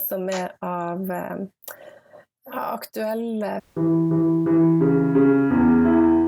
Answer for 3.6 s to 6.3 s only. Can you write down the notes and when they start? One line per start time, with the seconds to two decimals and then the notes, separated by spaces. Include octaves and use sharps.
3.76 E3
4.11 E3
4.46 E3
4.81 C#3
5.15 C#3
5.50 E2
5.85 E4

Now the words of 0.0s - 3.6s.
som er av ja, aktuelle